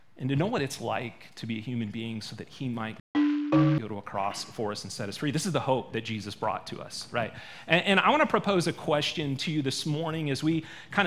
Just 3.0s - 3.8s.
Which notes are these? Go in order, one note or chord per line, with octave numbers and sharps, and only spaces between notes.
D4
D3 D#4